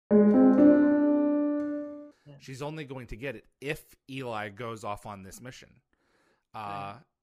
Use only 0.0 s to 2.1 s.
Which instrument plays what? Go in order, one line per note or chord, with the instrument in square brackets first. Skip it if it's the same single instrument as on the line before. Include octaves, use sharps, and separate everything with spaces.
[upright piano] G#3
C4
D4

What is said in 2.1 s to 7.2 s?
Yeah. She's only going to get it if Eli goes off on this mission. Uh,